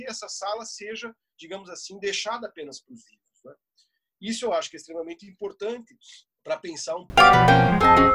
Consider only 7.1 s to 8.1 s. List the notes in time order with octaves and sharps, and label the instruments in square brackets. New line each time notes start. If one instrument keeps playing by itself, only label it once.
[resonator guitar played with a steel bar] F#3 G3 B3 [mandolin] F5 D6 [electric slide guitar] G5
[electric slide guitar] B2 F3 [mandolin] B4
[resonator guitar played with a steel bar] A#3 C4 C#4 [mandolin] G5
[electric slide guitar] F3 G#3
[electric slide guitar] F2 D#5 [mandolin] C4 [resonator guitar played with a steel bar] G#4 A4 A5
[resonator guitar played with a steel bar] C#4 F#4 G#4